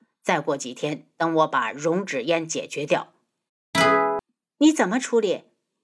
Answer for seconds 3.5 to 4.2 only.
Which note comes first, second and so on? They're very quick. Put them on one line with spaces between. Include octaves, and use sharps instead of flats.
E4 B4 G#4